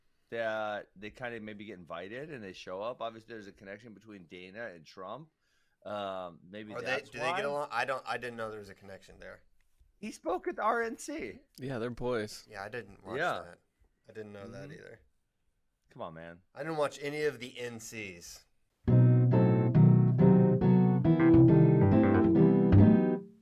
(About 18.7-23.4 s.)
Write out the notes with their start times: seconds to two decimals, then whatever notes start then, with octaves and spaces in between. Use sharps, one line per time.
18.87 B2 F#3 C4 D#4
19.31 A2 F#3 C4 D#4 A4
19.74 B2 D#3 F#3 A3
20.18 C3 D#3 F#3 C4 D#4
20.61 C3 F#3 B3 F#4 A4
21.04 D#3 E3 B3 E4
21.19 C3
21.34 C3
21.48 C3 D#3 G3 D#4 A4
21.81 G2
21.91 A2 A3 C4 E4 G4
22.03 G2
22.14 F#2
22.24 F#2
22.35 C3 E3 G3 B3
22.72 G2
22.78 A2 F#3 B3 D#4 G4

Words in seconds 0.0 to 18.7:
that they kind of maybe get invited and they show up. Obviously, there's a connection between Dana and Trump. Um, maybe Are they? Do why. they get along? I don't. I didn't know there was a connection there. He spoke at the RNC. Yeah, they're boys. Yeah, I didn't watch Yeah. that. I didn't know that either. Come on, man. I didn't watch any of the NCs,